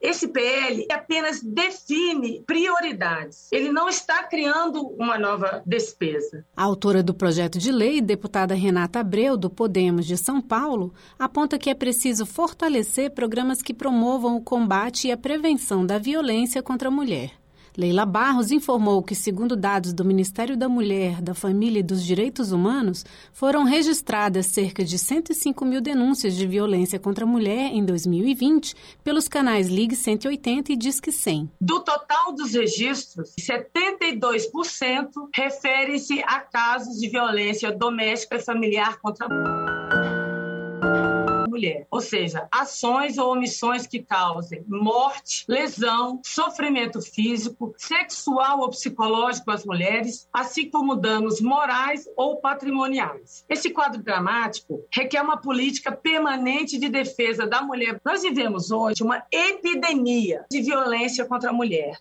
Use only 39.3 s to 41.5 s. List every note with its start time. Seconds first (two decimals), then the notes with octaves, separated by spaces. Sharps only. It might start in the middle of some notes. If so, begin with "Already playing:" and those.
Already playing: E3 G#3 C#4 F6
39.45 E6
39.67 F#6
39.91 F3 A#3 D4 F#6
40.82 A2 F3 A3 D4 F6
41.04 F6
41.27 E6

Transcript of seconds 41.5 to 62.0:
mulher, ou seja, ações ou omissões que causem morte, lesão, sofrimento físico, sexual ou psicológico às mulheres mulheres, assim como danos morais ou patrimoniais. Esse quadro dramático requer uma política permanente de defesa da mulher. Nós vivemos hoje uma epidemia de violência contra a mulher.